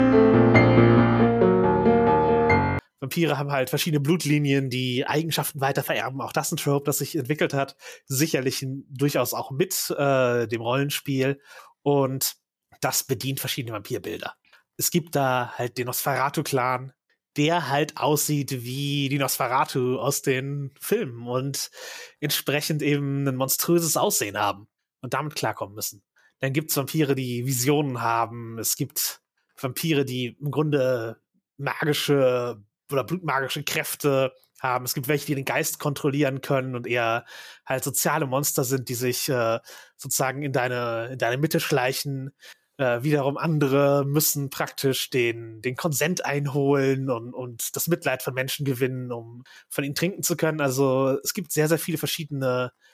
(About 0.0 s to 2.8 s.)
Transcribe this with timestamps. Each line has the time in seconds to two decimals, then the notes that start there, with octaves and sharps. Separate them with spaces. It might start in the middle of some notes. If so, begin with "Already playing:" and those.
Already playing: A#1 C4
0.12 A3
0.34 A#2
0.54 A#1 C7
0.77 A#2
0.98 A#2
1.20 A#3
1.41 F#3
1.63 D#2
1.85 A#3
2.07 D#2
2.28 A#3
2.50 F#1 C7